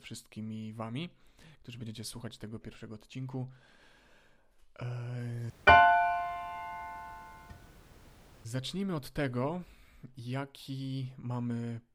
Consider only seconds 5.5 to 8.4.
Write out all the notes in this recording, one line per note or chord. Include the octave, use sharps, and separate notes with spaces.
F5 A5 C6 F#6 D7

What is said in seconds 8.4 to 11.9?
zacznijmy od tego, jaki mamy